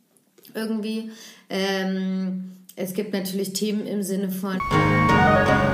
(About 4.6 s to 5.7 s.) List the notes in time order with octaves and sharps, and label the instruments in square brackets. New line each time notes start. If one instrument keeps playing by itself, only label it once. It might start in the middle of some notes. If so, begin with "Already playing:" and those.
Already playing: [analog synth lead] C#6
[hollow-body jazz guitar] G#2 D#3 A#3
[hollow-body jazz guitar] F#2 C#3 G#3 [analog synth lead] A#5
[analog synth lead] F#5
D#5
C#5
[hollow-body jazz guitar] F#2 C#3 G#3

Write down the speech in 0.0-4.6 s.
irgendwie. Ähm, es gibt natürlich Themen im Sinne von...